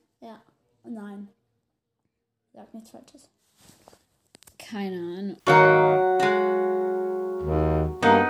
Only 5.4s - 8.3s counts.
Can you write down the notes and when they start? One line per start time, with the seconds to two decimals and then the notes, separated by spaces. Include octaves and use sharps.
5.47 G#2 D#3 F#3 A#3 F5 F#5
6.20 G#3 F#4
7.43 D#2
8.02 G2 A#3 B3 D#4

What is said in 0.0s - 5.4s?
Ja. Nein. Sag nichts Falsches. Keine Ahnung.